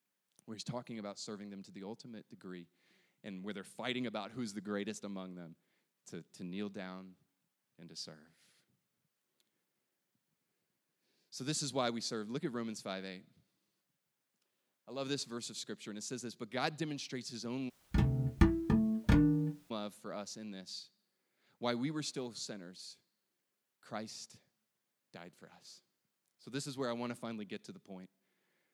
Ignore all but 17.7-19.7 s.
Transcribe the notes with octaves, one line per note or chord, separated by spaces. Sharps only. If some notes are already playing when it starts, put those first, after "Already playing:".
D2 C3
E4
A3
D#3 D4